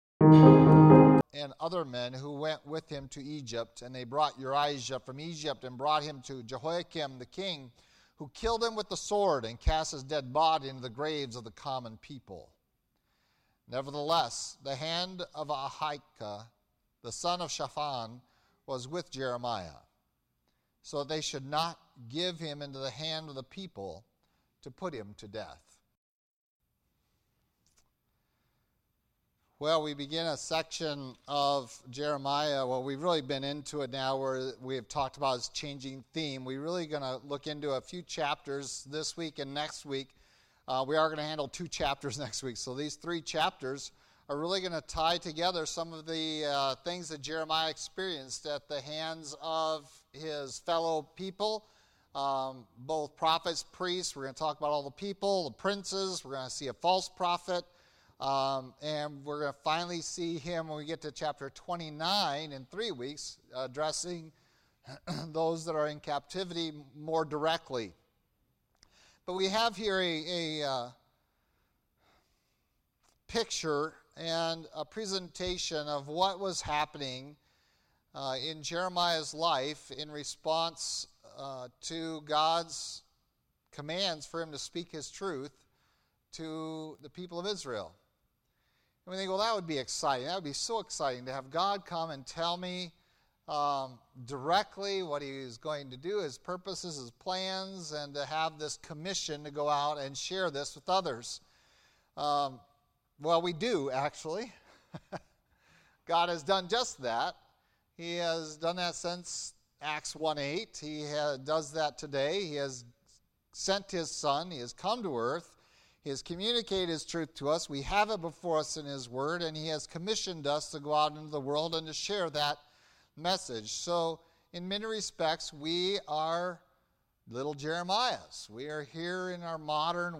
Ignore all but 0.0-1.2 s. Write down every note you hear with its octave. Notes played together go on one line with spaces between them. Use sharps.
D#3
C4 G#4
D#3
C4 G#4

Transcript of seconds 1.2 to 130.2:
and other men who went with him to Egypt. And they brought Urijah from Egypt and brought him to Jehoiakim the king, who killed him with the sword and cast his dead body into the graves of the common people. Nevertheless, the hand of Ahikam, the son of Shaphan, was with Jeremiah, so that they should not give him into the hand of the people to put him to death. Well, we begin a section of Jeremiah. Well, we've really been into it now where we have talked about his changing theme. We're really going to look into a few chapters this week and next week uh, we are going to handle two chapters next week. So these three chapters are really going to tie together some of the uh, things that Jeremiah experienced at the hands of his fellow people, um, both prophets, priests. We're going to talk about all the people, the princes. We're going to see a false prophet. Um, and we're going to finally see him when we get to chapter 29 in three weeks, addressing those that are in captivity more directly. But we have here a, a uh, picture and a presentation of what was happening uh, in Jeremiah's life in response uh, to God's commands for him to speak his truth to the people of Israel. And we think, well, that would be exciting. That would be so exciting to have God come and tell me um, directly what he is going to do, his purposes, his plans, and to have this commission to go out and share this with others. Um, well, we do, actually. God has done just that. He has done that since Acts 1 8. He does that today. He has sent his Son, He has come to earth. He has communicated His truth to us. We have it before us in His Word, and He has commissioned us to go out into the world and to share that message. So, in many respects, we are little Jeremiahs. We are here in our modern